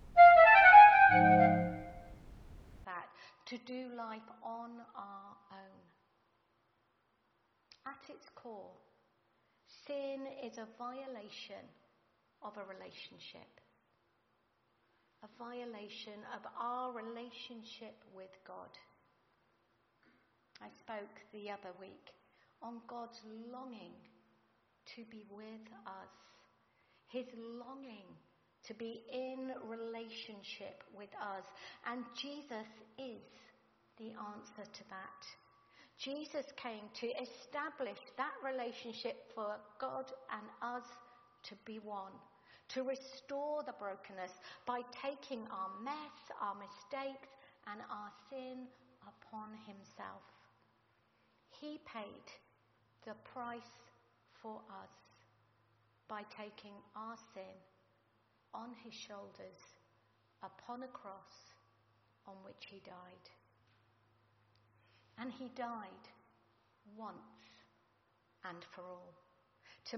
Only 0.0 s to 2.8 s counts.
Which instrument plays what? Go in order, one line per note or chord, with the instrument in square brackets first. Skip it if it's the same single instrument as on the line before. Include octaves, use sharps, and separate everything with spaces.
[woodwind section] F5
E5
A5
G5
F#5
G#5
G5
G#2 F3 G#3 F#5
G5
F#5
F5